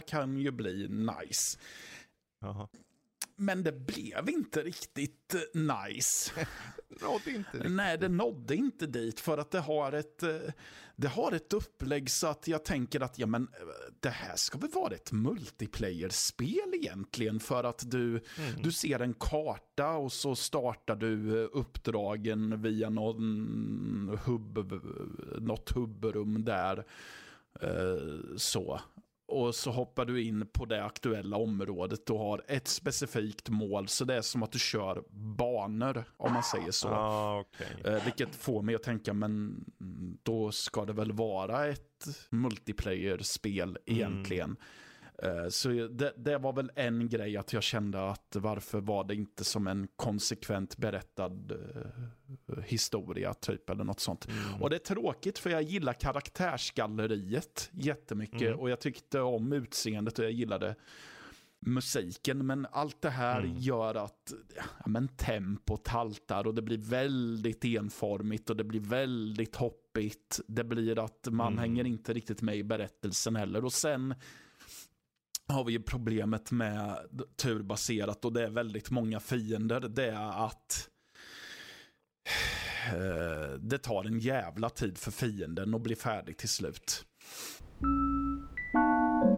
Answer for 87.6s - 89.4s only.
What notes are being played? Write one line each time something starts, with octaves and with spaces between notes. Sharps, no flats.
A#1 C#4 E6
B6
B3 D#4 F5 A5 C#6 F#6
G3 A3 A#3 C5 C#5